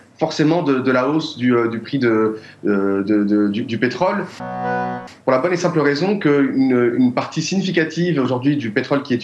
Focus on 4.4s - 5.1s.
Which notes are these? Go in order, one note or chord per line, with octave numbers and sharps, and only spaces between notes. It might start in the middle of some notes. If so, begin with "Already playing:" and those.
Already playing: B2 F#3 B3
B4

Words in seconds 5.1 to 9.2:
pour la bonne et simple raison qu'une une partie significative aujourd'hui du pétrole qui est